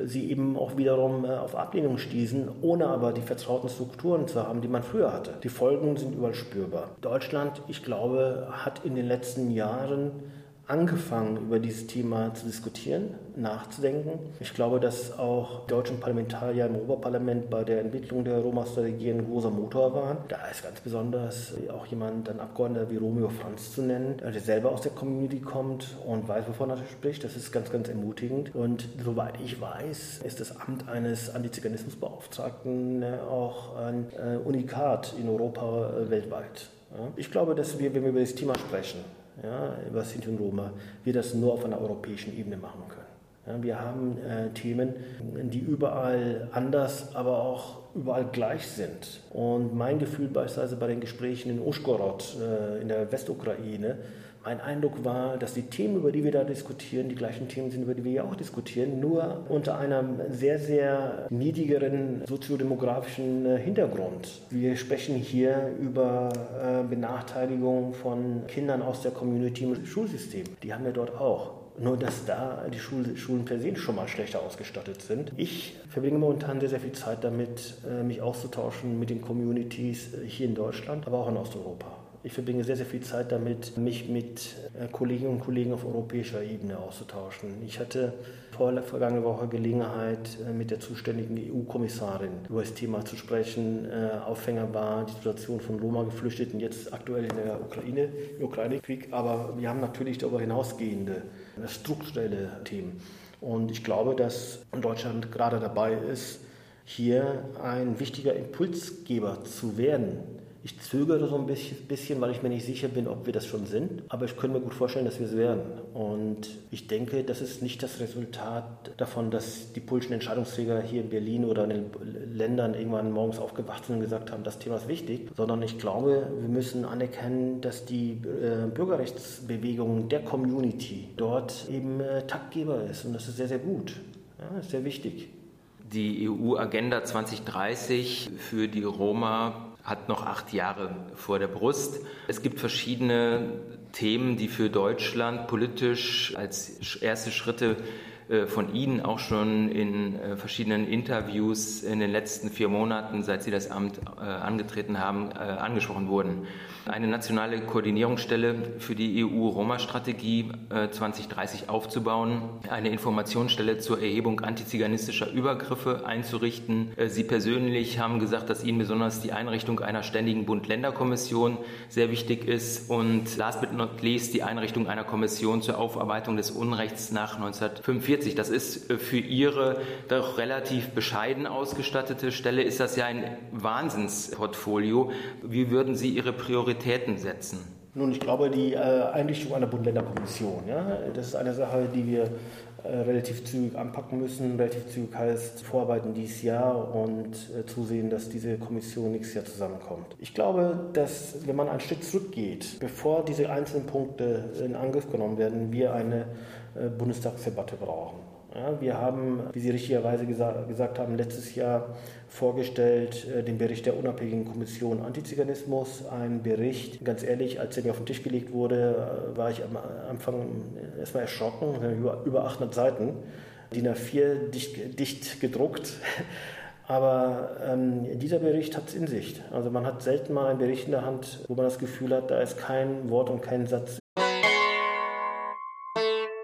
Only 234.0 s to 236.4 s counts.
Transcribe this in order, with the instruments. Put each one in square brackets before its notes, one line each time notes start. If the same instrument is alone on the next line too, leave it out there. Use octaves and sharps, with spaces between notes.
[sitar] F#3 B3 B4
[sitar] G#3 B3 [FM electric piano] C6 C#6
[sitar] A3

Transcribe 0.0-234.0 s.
sie eben auch wiederum äh, auf Ablehnung stießen, ohne aber die vertrauten Strukturen zu haben, die man früher hatte. Die Folgen sind überall spürbar. Deutschland, ich glaube, hat in den letzten Jahren angefangen, über dieses Thema zu diskutieren, nachzudenken. Ich glaube, dass auch deutschen Parlamentarier im Oberparlament bei der Entwicklung der Roma-Strategie ein großer Motor waren. Da ist ganz besonders auch jemand, ein Abgeordneter wie Romeo Franz zu nennen, der selber aus der Community kommt und weiß, wovon er spricht. Das ist ganz, ganz ermutigend. Und soweit ich weiß, ist das Amt eines Antiziganismusbeauftragten auch ein äh, Unikat in Europa äh, weltweit. Ich glaube, dass wir, wenn wir über das Thema sprechen, ja, über Sinti und Roma, wir das nur auf einer europäischen Ebene machen können. Ja, wir haben äh, Themen, die überall anders, aber auch überall gleich sind. Und mein Gefühl beispielsweise bei den Gesprächen in Uschgorod äh, in der Westukraine, mein Eindruck war, dass die Themen, über die wir da diskutieren, die gleichen Themen sind, über die wir ja auch diskutieren, nur unter einem sehr, sehr niedrigeren soziodemografischen äh, Hintergrund. Wir sprechen hier über äh, Benachteiligung von Kindern aus der Community im Schulsystem. Die haben wir dort auch. Nur, dass da die Schul Schulen per se schon mal schlechter ausgestattet sind. Ich verbringe momentan sehr, sehr viel Zeit damit, äh, mich auszutauschen mit den Communities hier in Deutschland, aber auch in Osteuropa. Ich verbringe sehr, sehr viel Zeit damit, mich mit äh, Kolleginnen und Kollegen auf europäischer Ebene auszutauschen. Ich hatte vor vergangene Woche Gelegenheit, äh, mit der zuständigen EU-Kommissarin über das Thema zu sprechen. Äh, Aufhänger war die Situation von Roma-Geflüchteten, jetzt aktuell in der Ukraine, im Ukraine-Krieg. Aber wir haben natürlich darüber hinausgehende strukturelle Themen. Und ich glaube, dass Deutschland gerade dabei ist, hier ein wichtiger Impulsgeber zu werden ich zögere so ein bisschen, weil ich mir nicht sicher bin, ob wir das schon sind. Aber ich könnte mir gut vorstellen, dass wir es werden. Und ich denke, das ist nicht das Resultat davon, dass die politischen Entscheidungsträger hier in Berlin oder in den Ländern irgendwann morgens aufgewacht sind und gesagt haben, das Thema ist wichtig. Sondern ich glaube, wir müssen anerkennen, dass die äh, Bürgerrechtsbewegung der Community dort eben äh, Taktgeber ist. Und das ist sehr, sehr gut. Ja, ist sehr wichtig. Die EU-Agenda 2030 für die Roma hat noch acht Jahre vor der Brust. Es gibt verschiedene Themen, die für Deutschland politisch als erste Schritte äh, von Ihnen auch schon in äh, verschiedenen Interviews in den letzten vier Monaten, seit Sie das Amt äh, angetreten haben, angesprochen wurden. Eine nationale Koordinierungsstelle für die EU-Roma-Strategie 2030 aufzubauen, eine Informationsstelle zur Erhebung antiziganistischer Übergriffe einzurichten. Sie persönlich haben gesagt, dass Ihnen besonders die Einrichtung einer ständigen Bund-Länder-Kommission sehr wichtig ist und last but not least die Einrichtung einer Kommission zur Aufarbeitung des Unrechts nach 1945 40. Das ist äh, für Ihre doch relativ bescheiden ausgestattete Stelle, ist das ja ein Wahnsinnsportfolio. Wie würden Sie Ihre Prioritäten setzen? Nun, ich glaube, die äh, Einrichtung einer Bund-Länder-Kommission, ja, das ist eine Sache, die wir äh, relativ zügig anpacken müssen. Relativ zügig heißt vorarbeiten dieses Jahr und äh, zusehen, dass diese Kommission nächstes Jahr zusammenkommt. Ich glaube, dass wenn man einen Schritt zurückgeht, bevor diese einzelnen Punkte in Angriff genommen werden, wir eine äh, Bundestagsdebatte brauchen. Ja, wir haben, wie Sie richtigerweise gesa gesagt haben, letztes Jahr vorgestellt äh, den Bericht der unabhängigen Kommission Antiziganismus. Ein Bericht, ganz ehrlich, als er mir auf den Tisch gelegt wurde, äh, war ich am Anfang erstmal erschrocken, über, über 800 Seiten. DIN A4 dicht, dicht gedruckt. Aber ähm, dieser Bericht hat es in sich. Also man hat selten mal einen Bericht in der Hand, wo man das Gefühl hat, da ist kein Wort und kein Satz